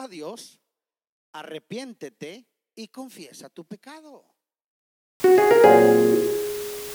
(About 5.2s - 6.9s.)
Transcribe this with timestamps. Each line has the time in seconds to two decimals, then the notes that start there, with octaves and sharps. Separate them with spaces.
5.24 F#4
5.38 G#4
5.51 A#4
5.64 A#2 F#3 C4 G#4 C5